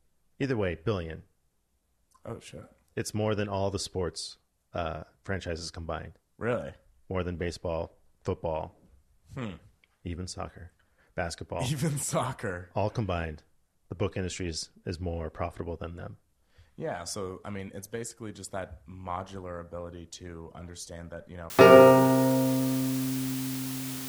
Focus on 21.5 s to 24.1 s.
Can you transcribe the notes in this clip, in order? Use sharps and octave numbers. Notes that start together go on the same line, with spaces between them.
C3 A#4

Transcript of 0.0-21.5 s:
Either way, billion. Oh shit. It's more than all the sports uh, franchises combined. Really? More than baseball, football, even soccer, basketball, Even soccer. all combined. The book industry is, is more profitable than them. Yeah, so I mean, it's basically just that modular ability to understand that, you know,